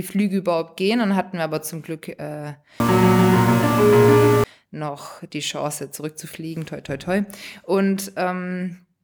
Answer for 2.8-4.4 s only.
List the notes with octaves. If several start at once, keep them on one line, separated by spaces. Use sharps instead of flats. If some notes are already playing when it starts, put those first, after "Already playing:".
Already playing: A#2 D4
F#3
F#3
F#3
A#2
A#2
D4
G#3
A#2
D4
D4